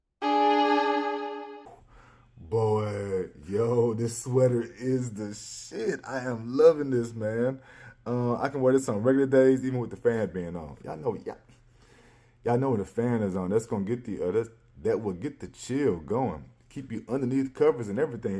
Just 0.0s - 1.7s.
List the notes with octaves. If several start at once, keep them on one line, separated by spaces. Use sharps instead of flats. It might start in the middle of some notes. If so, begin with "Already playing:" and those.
D4 G#4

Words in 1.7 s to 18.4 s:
Boy, yo, this sweater is the shit. I am loving this, man. Uh, I can wear this on regular days, even with the fan being on. Y'all know, y'all, y'all know when the fan is on, that's gonna get the uh, that will get the chill going, keep you underneath covers and everything.